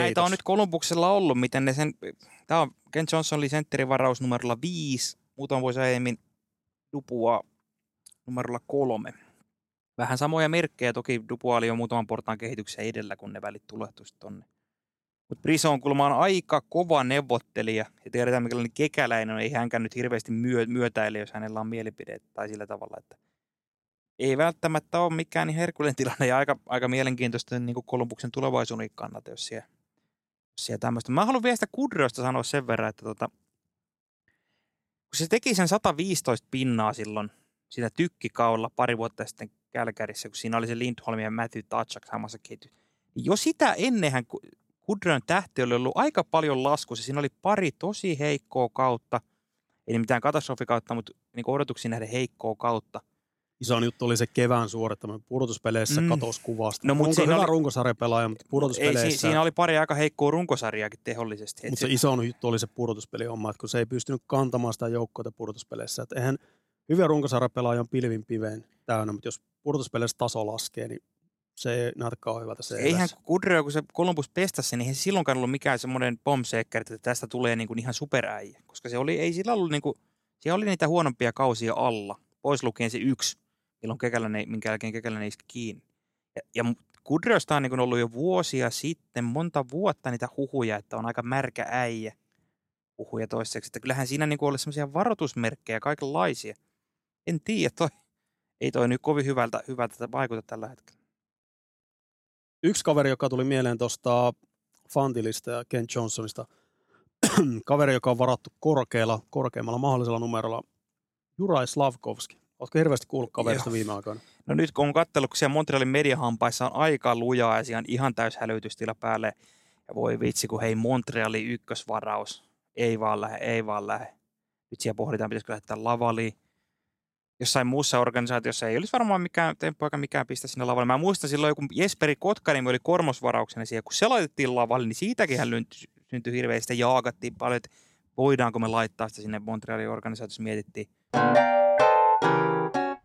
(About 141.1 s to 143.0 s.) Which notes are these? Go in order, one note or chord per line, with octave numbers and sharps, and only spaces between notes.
A#2 D3 B3
D5 F5 G5 A#5
A4 B4 C5 D#5 G5 A5
C#3 E3 G4 A#4
C#4 F#4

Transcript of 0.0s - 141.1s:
näitä on nyt Kolumbuksella ollut, miten ne sen, tämä on Ken Johnson oli sentterivaraus numerolla viisi, muutama vuosi aiemmin Dupua numerolla kolme. Vähän samoja merkkejä, toki Dupua oli jo muutaman portaan kehityksen edellä, kun ne välit tulehtuisi tonne. Mutta Priso on kuulemma aika kova neuvottelija, ja tiedetään millainen kekäläinen on, ei hänkään nyt hirveästi myö, myötäile, jos hänellä on mielipide tai sillä tavalla, että ei välttämättä ole mikään niin herkullinen tilanne ja aika, aika mielenkiintoista niin kuin Kolumbuksen tulevaisuuden kannalta, jos siellä, jos siellä tämmöistä. Mä haluan vielä sitä sanoa sen verran, että tota, kun se teki sen 115 pinnaa silloin sitä tykkikaudella pari vuotta sitten Kälkärissä, kun siinä oli se Lindholm ja Matthew Tatchak samassa ketju. Niin jo sitä ennenhän Kudron tähti oli ollut aika paljon laskussa. Siinä oli pari tosi heikkoa kautta, ei mitään katastrofikautta, mutta niin odotuksiin nähden heikkoa kautta. Iso juttu oli se kevään suorittaminen. Pudotuspeleissä mm. katosi kuvasta. No, mutta siinä hyvä oli... runkosarjapelaaja, mutta pudotuspeleissä... Ei, siinä oli pari aika heikkoa runkosarjaakin tehollisesti. Mutta se, se iso juttu oli se pudotuspelihomma, että kun se ei pystynyt kantamaan sitä joukkoa pudotuspeleissä. Että eihän hyviä runkosarjapelaaja on pilvin piveen täynnä, mutta jos pudotuspeleissä taso laskee, niin se ei näytä kauhean hyvältä se Eihän Kudrio, kun se Columbus pestasi, niin ei silloinkaan ollut mikään semmoinen bombsekker, että tästä tulee niin kuin ihan superäijä. Koska se oli, ei sillä ollut niin kuin, siellä oli niitä huonompia kausia alla, pois lukien se yksi, milloin kekäläinen, minkä jälkeen kekäläinen iski kiinni. Ja, ja Kudriosta on niin ollut jo vuosia sitten, monta vuotta niitä huhuja, että on aika märkä äijä huhuja toiseksi. Että kyllähän siinä niin oli semmoisia varoitusmerkkejä kaikenlaisia. En tiedä, toi, ei toi nyt kovin hyvältä, hyvältä vaikuta tällä hetkellä. Yksi kaveri, joka tuli mieleen tuosta Fantilista ja Ken Johnsonista, kaveri, joka on varattu korkealla, korkeammalla mahdollisella numerolla, Juraj Slavkovski. Oletko hirveästi kuullut kaverista Joo. viime aikoina? No nyt kun on katsellut, kun siellä Montrealin mediahampaissa on aika lujaa ja siellä on ihan täys hälytystila päälle. Ja voi vitsi, kun hei Montrealin ykkösvaraus. Ei vaan lähde, ei vaan lähde. Nyt siellä pohditaan, pitäisikö lähettää lavali. Jossain muussa organisaatiossa ei olisi varmaan mikään temppu eikä mikään pistä sinne lavalle. Mä muistan silloin, kun Jesperi Kotkanimi oli kormosvarauksena siellä, kun se laitettiin lavalle, niin siitäkin hän syntyi hirveästi ja jaagattiin paljon, että voidaanko me laittaa sitä sinne Montrealin organisaatiossa, mietittiin